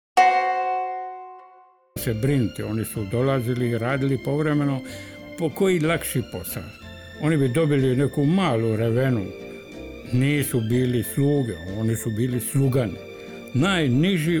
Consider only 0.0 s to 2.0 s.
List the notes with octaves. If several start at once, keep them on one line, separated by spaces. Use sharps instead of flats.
F#4 C5